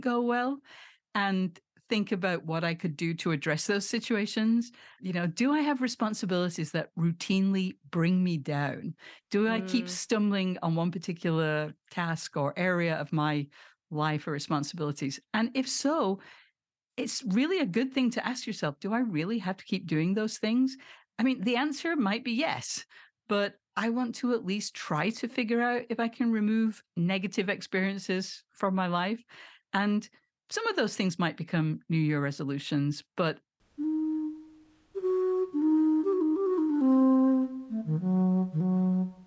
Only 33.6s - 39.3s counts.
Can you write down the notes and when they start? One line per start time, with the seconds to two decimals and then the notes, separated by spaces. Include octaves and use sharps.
33.78 D4
33.83 D#4
34.95 G4
35.01 F#4
35.53 D4
35.61 D#4
36.04 G4
36.12 F#4
36.21 D#4
36.36 G4
36.46 F#4
36.57 D#4
36.69 D4
36.81 C4
37.69 A3
37.85 D#3
38.00 F#3
38.52 D#3
38.60 F#3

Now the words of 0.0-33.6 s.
go well and think about what I could do to address those situations. You know, do I have responsibilities that routinely bring me down? Do I keep mm. stumbling on one particular task or area of my life or responsibilities? And if so, it's really a good thing to ask yourself do I really have to keep doing those things? I mean, the answer might be yes, but I want to at least try to figure out if I can remove negative experiences from my life. And some of those things might become New Year resolutions, but